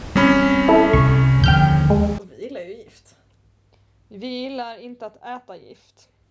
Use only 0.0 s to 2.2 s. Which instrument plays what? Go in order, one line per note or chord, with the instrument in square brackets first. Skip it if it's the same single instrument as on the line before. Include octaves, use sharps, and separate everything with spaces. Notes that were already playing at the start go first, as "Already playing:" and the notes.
[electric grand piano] E2 C#4 B5 [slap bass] G3 C4
[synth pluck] E4 A4
[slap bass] C2 G3 [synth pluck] C#6
[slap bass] D#2 D3 F3 [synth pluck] G5 F6 G6
[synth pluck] G#3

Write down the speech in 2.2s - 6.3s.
och vi gillar ju gift. Vi gillar inte att äta gift.